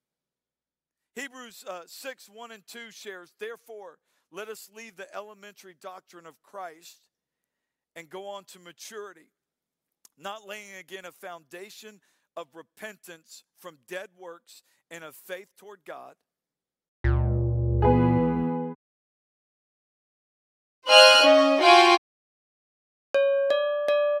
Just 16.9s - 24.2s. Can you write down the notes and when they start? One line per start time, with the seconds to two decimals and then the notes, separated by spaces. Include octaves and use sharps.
17.04 C#2 A#2
17.82 E3 B3 G#4 B4
20.89 C5 D#5 G#5 F6 F#6
21.22 C#4 D#5
21.62 F4 F#4 G5 G#5
23.14 C#5
23.50 D5
23.88 D5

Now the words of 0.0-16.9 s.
Hebrews uh, 6 1 and 2 shares, Therefore, let us leave the elementary doctrine of Christ and go on to maturity, not laying again a foundation of repentance from dead works and of faith toward God